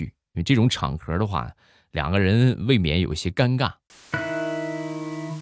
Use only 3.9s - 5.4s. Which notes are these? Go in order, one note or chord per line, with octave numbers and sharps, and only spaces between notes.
D#3 E4 F#6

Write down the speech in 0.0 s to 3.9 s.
因为这种场合的话，两个人未免有些尴尬，